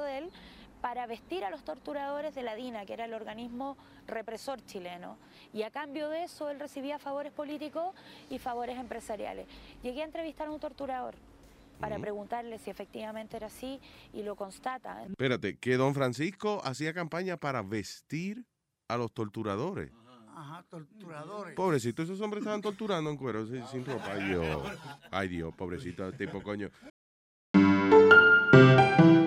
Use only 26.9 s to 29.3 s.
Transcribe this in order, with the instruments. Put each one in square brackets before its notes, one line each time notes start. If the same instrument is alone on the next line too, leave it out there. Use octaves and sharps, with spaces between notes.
[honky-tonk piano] G2
A4
F6
C3
G5
E3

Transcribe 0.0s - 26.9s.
de él para vestir a los torturadores de la DINA, que era el organismo represor chileno. Y a cambio de eso él recibía favores políticos y favores empresariales. Llegué a entrevistar a un torturador para preguntarle si efectivamente era así y lo constata. Espérate, que don Francisco hacía campaña para vestir a los torturadores. Ajá, torturadores. Pobrecito, esos hombres estaban torturando en cuero sin, sin ropa. Ay Dios, ay Dios, pobrecito, tipo coño,